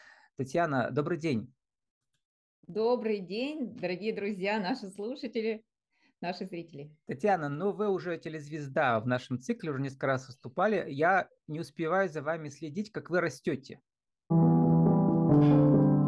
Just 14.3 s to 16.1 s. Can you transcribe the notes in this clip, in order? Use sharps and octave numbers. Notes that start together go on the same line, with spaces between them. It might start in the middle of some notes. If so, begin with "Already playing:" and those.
Already playing: E3 G3
B3
E3
G3
E3
D3
C4
G3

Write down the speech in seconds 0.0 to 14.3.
Татьяна, добрый день. Добрый день, дорогие друзья, наши слушатели, наши зрители. Татьяна, ну вы уже телезвезда в нашем цикле, уже несколько раз выступали. Я не успеваю за вами следить, как вы растете.